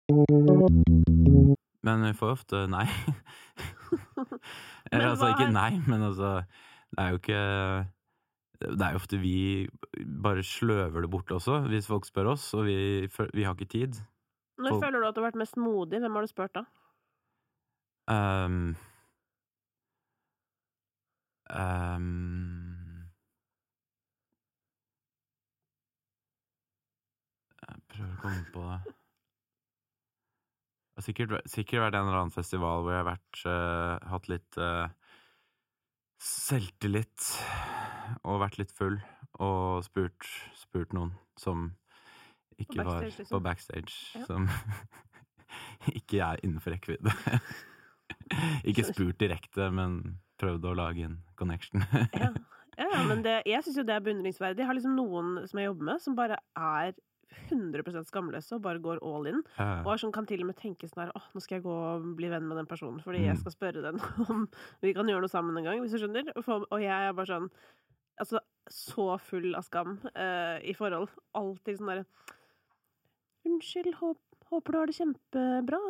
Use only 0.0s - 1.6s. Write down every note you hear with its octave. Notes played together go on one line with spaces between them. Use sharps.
D3
D3
F#3
E2
E2
E2
C#3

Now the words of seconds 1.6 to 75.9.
Men vi får ofte nei. Eller altså, ikke nei, men altså Det er jo ikke Det er jo ofte vi bare sløver det bort også, hvis folk spør oss, og vi, vi har ikke tid. Når Folk- føler du at du har vært mest modig? Hvem har du spurt da? Um, um, jeg prøver å komme på det. Har sikkert, sikkert vært en eller annen festival hvor jeg har vært, uh, hatt litt uh, selvtillit og vært litt full og spurt, spurt noen som ikke På var liksom. på backstage, Ja. som ikke er innenfor rekkevidde. ikke spurt direkte, men prøvd å lage en connection. Ja, ja ja, men det, jeg syns jo det er beundringsverdig. Jeg har liksom noen som jeg jobber med, som bare er 100% skamløse og bare går all in. Ja. Og sånn, kan til og med tenke sånn her Åh, nå skal jeg gå og bli venn med den personen, fordi jeg Mm. skal spørre den om vi kan gjøre noe sammen en gang, hvis du skjønner. Og jeg er bare sånn Altså, så full av skam uh, i forhold. Alltid sånn derre Unnskyld, håp, håper du har det kjempebra.